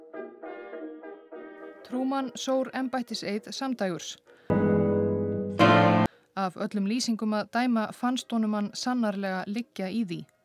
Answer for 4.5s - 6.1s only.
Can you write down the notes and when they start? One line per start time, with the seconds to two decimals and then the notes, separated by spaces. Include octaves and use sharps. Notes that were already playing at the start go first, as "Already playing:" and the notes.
Already playing: G2 E3 G#3 B3 D#4
5.59 A2 F3 A3 D4 F4